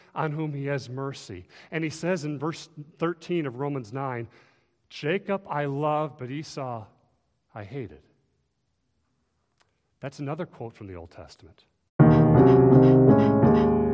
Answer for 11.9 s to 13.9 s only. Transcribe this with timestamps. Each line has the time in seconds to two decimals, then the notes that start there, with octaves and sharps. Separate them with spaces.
11.99 E1 D#2 D#3
12.34 C2 C3 F#3 C#4
12.71 C2 C3 D#3
13.07 A2 G#3 C#4
13.42 D#2 D#3 G#3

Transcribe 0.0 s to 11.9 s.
on whom he has mercy. And he says in verse 13 of Romans 9 Jacob I loved, but Esau I hated. That's another quote from the Old Testament.